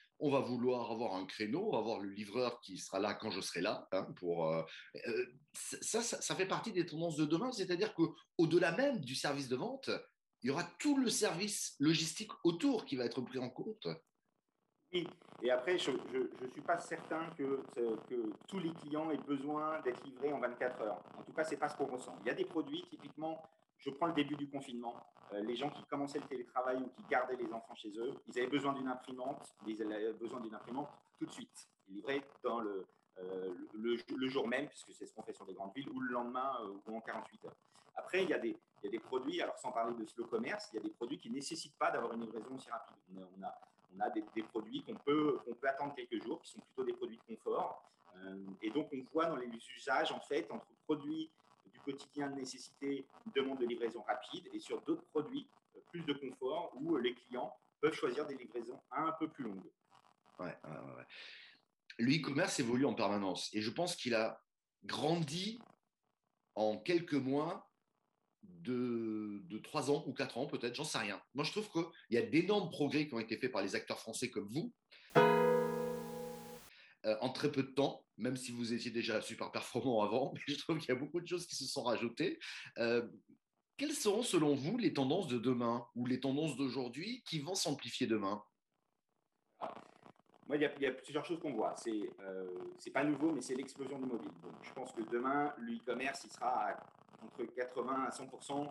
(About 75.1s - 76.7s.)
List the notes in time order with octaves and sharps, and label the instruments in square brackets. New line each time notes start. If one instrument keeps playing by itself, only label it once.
[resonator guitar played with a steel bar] E3 A#3 G#4 B4